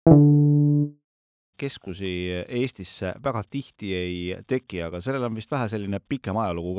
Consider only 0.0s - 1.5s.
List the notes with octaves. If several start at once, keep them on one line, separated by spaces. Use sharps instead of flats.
E3
D3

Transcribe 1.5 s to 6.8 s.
keskusi Eestisse väga tihti ei teki, aga sellel on vist vähe selline pikem ajalugu